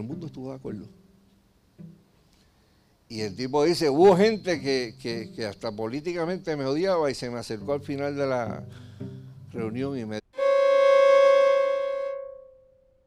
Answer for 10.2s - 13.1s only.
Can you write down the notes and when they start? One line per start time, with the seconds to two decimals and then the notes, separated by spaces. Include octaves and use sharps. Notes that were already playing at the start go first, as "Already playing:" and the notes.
10.37 C5 C#5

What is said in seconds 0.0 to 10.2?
el mundo estuvo de acuerdo. Y el tipo dice, hubo gente que, hasta políticamente me odiaba y se me acercó al final de la reunión y me